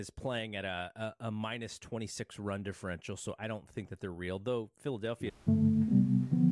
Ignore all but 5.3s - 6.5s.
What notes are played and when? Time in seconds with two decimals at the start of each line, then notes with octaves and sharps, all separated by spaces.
5.47 G2 D3 A3
5.88 C3 G3 B3
6.32 D3 F3 B3